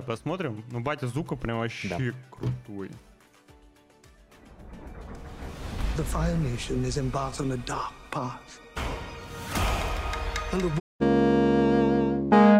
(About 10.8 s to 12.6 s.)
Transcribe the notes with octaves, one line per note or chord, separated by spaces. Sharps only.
C#2 A#3
G#3 A#3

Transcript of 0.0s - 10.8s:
посмотрим. Ну, батя Зука прям вообще Да. крутой. The Fire Nation is embarked on a dark path. And the